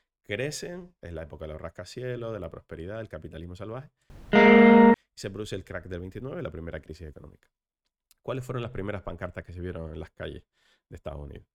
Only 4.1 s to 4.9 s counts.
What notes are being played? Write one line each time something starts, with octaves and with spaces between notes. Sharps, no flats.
G#3 A#3